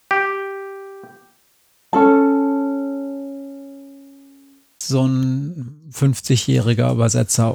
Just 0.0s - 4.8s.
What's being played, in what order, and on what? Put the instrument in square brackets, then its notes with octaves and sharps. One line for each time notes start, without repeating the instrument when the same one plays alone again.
[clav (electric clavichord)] G4
[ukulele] C#4 A4 A5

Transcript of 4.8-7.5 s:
so ein 50-jähriger Übersetzer